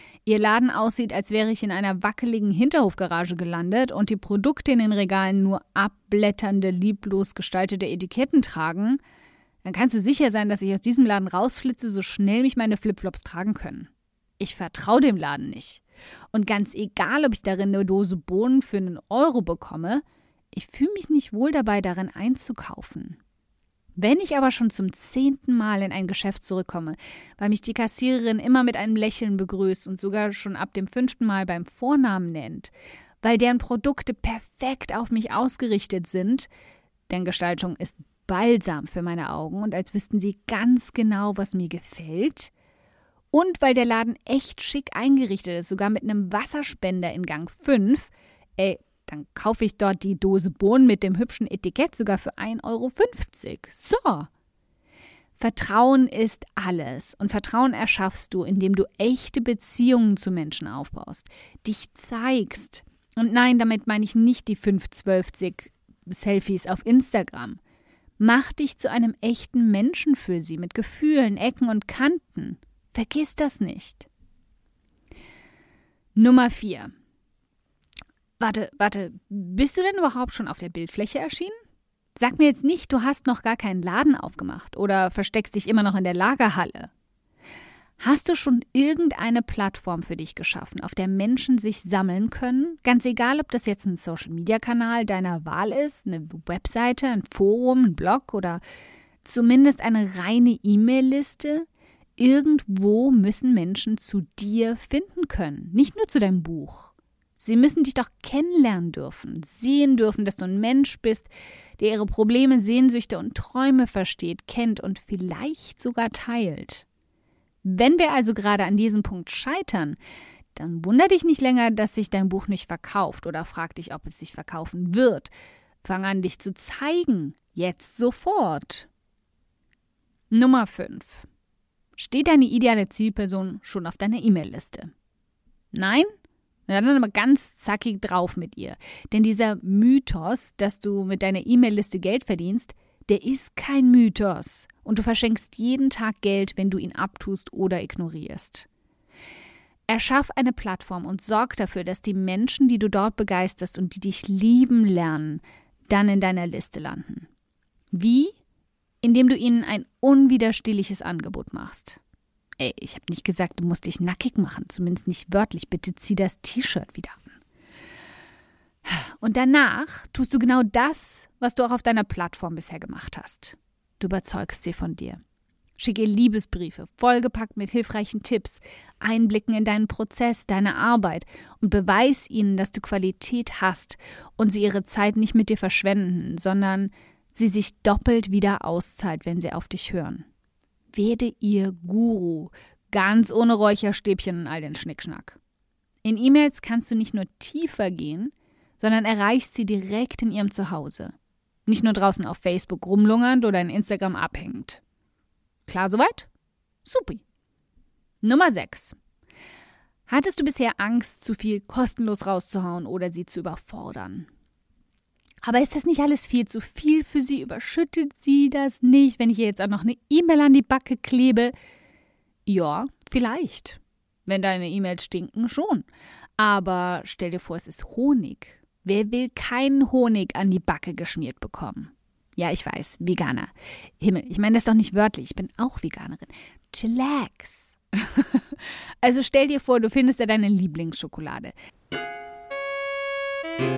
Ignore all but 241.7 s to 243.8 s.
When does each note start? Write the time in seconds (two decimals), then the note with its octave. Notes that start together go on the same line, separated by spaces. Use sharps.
241.92 G#4 F5 F#5
242.51 C#5
243.44 E4
243.59 C3 F4 G#4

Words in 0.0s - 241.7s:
ihr Laden aussieht, als wäre ich in einer wackeligen Hinterhofgarage gelandet und die Produkte in den Regalen nur abblätternde, lieblos gestaltete Etiketten tragen, dann kannst du sicher sein, dass ich aus diesem Laden rausflitze, so schnell mich meine Flipflops tragen können. Ich vertraue dem Laden nicht. Und ganz egal, ob ich darin eine Dose Bohnen für einen Euro bekomme, ich fühle mich nicht wohl dabei, darin einzukaufen. Wenn ich aber schon zum zehnten Mal in ein Geschäft zurückkomme, weil mich die Kassiererin immer mit einem Lächeln begrüßt und sogar schon ab dem fünften Mal beim Vornamen nennt, weil deren Produkte perfekt auf mich ausgerichtet sind, denn Gestaltung ist balsam für meine Augen und als wüssten sie ganz genau, was mir gefällt, und weil der Laden echt schick eingerichtet ist, sogar mit einem Wasserspender in Gang 5, ey, dann kaufe ich dort die Dose Bohnen mit dem hübschen Etikett sogar für 1,50 Euro. So. Vertrauen ist alles. Und Vertrauen erschaffst du, indem du echte Beziehungen zu Menschen aufbaust, dich zeigst. Und nein, damit meine ich nicht die 512 Selfies auf Instagram. Mach dich zu einem echten Menschen für sie, mit Gefühlen, Ecken und Kanten. Vergiss das nicht. Nummer 4. Warte, warte, bist du denn überhaupt schon auf der Bildfläche erschienen? Sag mir jetzt nicht, du hast noch gar keinen Laden aufgemacht oder versteckst dich immer noch in der Lagerhalle. Hast du schon irgendeine Plattform für dich geschaffen, auf der Menschen sich sammeln können? Ganz egal, ob das jetzt ein Social-Media-Kanal deiner Wahl ist, eine Webseite, ein Forum, ein Blog oder zumindest eine reine E-Mail-Liste. Irgendwo müssen Menschen zu dir finden können, nicht nur zu deinem Buch. Sie müssen dich doch kennenlernen dürfen, sehen dürfen, dass du ein Mensch bist, der ihre Probleme, Sehnsüchte und Träume versteht, kennt und vielleicht sogar teilt. Wenn wir also gerade an diesem Punkt scheitern, dann wunder dich nicht länger, dass sich dein Buch nicht verkauft oder frag dich, ob es sich verkaufen wird. Fang an, dich zu zeigen. Jetzt sofort. Nummer 5. Steht deine ideale Zielperson schon auf deiner E-Mail-Liste? Nein? Na dann aber ganz zackig drauf mit ihr. Denn dieser Mythos, dass du mit deiner E-Mail-Liste Geld verdienst, der ist kein Mythos. Und du verschenkst jeden Tag Geld, wenn du ihn abtust oder ignorierst. Erschaff eine Plattform und sorg dafür, dass die Menschen, die du dort begeisterst und die dich lieben lernen, dann in deiner Liste landen. Wie? Indem du ihnen ein unwiderstehliches Angebot machst. Ey, ich habe nicht gesagt, du musst dich nackig machen, zumindest nicht wörtlich. Bitte zieh das T-Shirt wieder an. Und danach tust du genau das, was du auch auf deiner Plattform bisher gemacht hast. Du überzeugst sie von dir. Schicke Liebesbriefe, vollgepackt mit hilfreichen Tipps, Einblicken in deinen Prozess, deine Arbeit und beweis ihnen, dass du Qualität hast und sie ihre Zeit nicht mit dir verschwenden, sondern sie sich doppelt wieder auszahlt, wenn sie auf dich hören. Werde ihr Guru, ganz ohne Räucherstäbchen und all den Schnickschnack. In E-Mails kannst du nicht nur tiefer gehen, sondern erreichst sie direkt in ihrem Zuhause. Nicht nur draußen auf Facebook rumlungernd oder in Instagram abhängend. Klar soweit? Supi. Nummer 6. Hattest du bisher Angst, zu viel kostenlos rauszuhauen oder sie zu überfordern? Aber ist das nicht alles viel zu viel für sie? Überschüttet sie das nicht, wenn ich ihr jetzt auch noch eine E-Mail an die Backe klebe? Ja, vielleicht. Wenn deine E-Mails stinken, schon. Aber stell dir vor, es ist Honig. Wer will keinen Honig an die Backe geschmiert bekommen? Ja, ich weiß, Veganer. Himmel, ich meine das doch nicht wörtlich, ich bin auch Veganerin. Chillax. also stell dir vor, du findest ja deine Lieblingsschokolade.